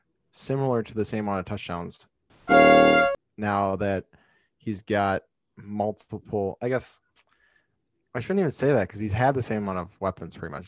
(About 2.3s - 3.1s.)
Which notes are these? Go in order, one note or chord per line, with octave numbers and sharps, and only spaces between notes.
D#1 C#5 F5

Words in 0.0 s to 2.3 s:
similar to the same amount of touchdowns